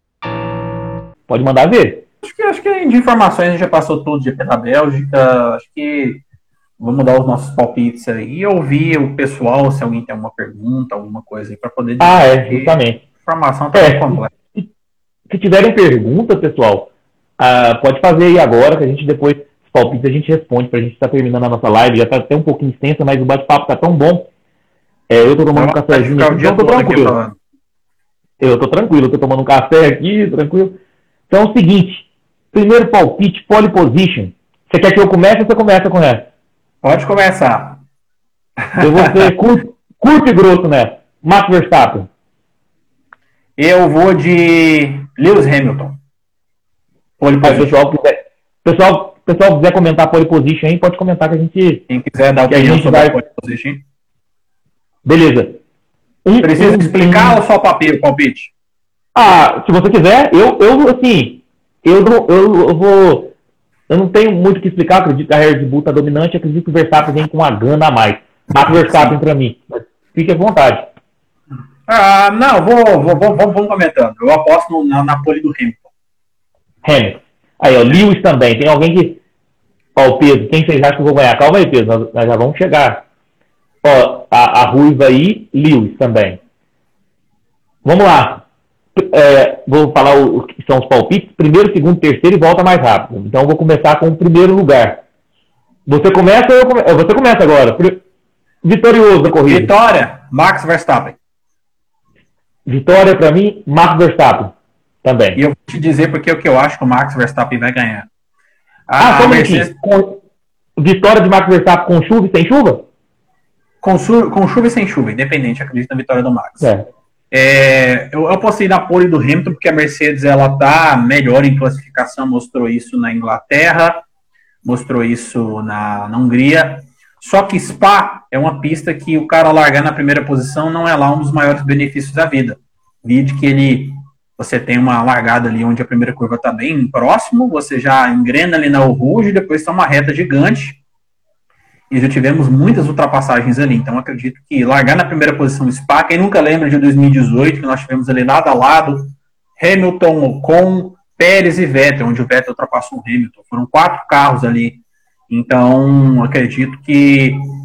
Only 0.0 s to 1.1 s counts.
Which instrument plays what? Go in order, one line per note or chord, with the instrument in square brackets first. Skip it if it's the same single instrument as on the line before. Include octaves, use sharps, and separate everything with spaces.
[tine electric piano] A#1 E3 C#5 A5 A#5 D6